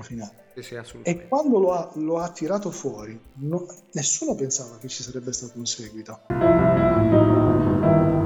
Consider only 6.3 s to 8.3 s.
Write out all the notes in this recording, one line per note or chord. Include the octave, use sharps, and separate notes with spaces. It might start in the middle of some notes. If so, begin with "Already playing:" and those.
Already playing: C2 A#2 F4
F3 E4
C2 E4
A#1 E4
A2
F#3 D#4
A#1
G1
G2
D#3 E4
G1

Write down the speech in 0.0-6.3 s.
Finale. Sì, e quando lo ha, lo ha tirato fuori, no, nessuno pensava che ci sarebbe stato un seguito.